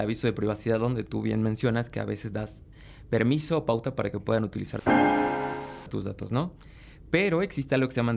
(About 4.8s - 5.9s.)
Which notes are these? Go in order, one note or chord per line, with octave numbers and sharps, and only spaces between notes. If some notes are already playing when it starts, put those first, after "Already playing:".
C#2 C4 D4 G#5 G6 C7